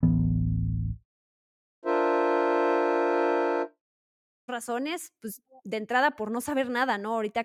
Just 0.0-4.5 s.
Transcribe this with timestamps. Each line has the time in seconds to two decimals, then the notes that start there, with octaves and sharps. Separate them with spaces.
0.03 D1 A1 E3 B3
1.85 D4 F4 A#4 C5 E5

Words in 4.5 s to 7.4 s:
razones. Pues de entrada, por no saber nada, ¿no? Ahorita